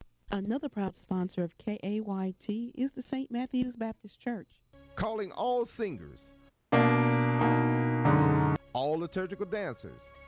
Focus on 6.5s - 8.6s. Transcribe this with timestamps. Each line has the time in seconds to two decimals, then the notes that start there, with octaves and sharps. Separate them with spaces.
6.72 B2 A#3 D4
7.39 B2 A#3 D#4
8.05 F#2 D3 G#3 D#4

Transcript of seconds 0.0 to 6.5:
Another proud sponsor of KAYT is the St. Matthew's Baptist Church. Calling all singers,